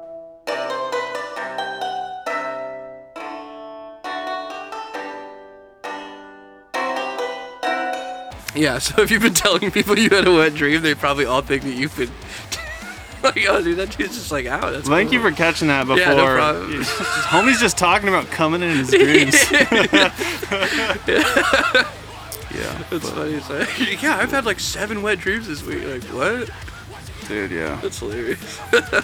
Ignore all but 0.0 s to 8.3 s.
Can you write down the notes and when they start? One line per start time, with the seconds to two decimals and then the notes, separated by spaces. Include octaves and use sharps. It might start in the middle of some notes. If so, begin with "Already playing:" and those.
Already playing: E3
0.47 C3 E3 D5
0.70 C5
0.92 B4
1.15 D5
1.36 C3 G3
1.58 G5
1.81 F#5
2.26 C3 G3 D4 E5
3.16 D3 A3 E4
4.04 D3 A3 E4 F#4
4.27 F#4
4.50 G4
4.72 A4
4.94 B2 G3 D4 G4
5.84 B2 G3 D4
6.74 F#3 C4 E4 F#4
6.96 G4
7.18 B4
7.63 F#3 C4 E4 F#5
7.93 F#5